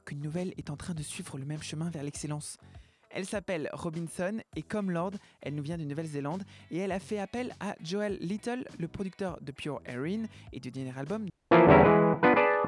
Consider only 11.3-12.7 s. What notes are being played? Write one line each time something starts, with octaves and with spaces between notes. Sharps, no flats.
E3 F3 A#3 E4 F4
E2 D3 G3 C#4 E4 A#5
E3 G#3 B4
B3 D4 F4 B4
G#4 B4 D5 A5